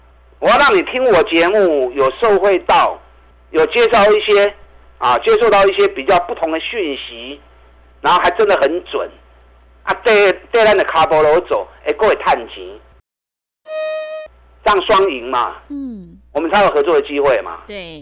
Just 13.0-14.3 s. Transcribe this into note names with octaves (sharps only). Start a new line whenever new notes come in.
D#5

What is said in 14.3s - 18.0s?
这样双赢嘛。嗯。我们才有合作的机会嘛。对。